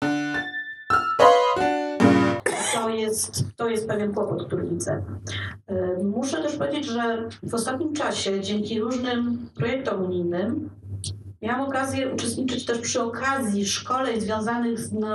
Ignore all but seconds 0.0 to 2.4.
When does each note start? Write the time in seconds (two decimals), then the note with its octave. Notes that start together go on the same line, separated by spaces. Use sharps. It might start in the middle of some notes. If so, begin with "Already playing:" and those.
0.02 D3
0.34 A6
0.90 E6 F6
1.19 B4 C#5 D#5 F5 B5 C6
1.56 D4 F#4
2.00 G2 A#2 C#3 A#3